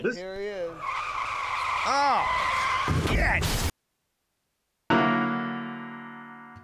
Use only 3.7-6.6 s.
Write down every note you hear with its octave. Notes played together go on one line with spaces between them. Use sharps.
D3 F#3 A#3 E4 A#5 F#6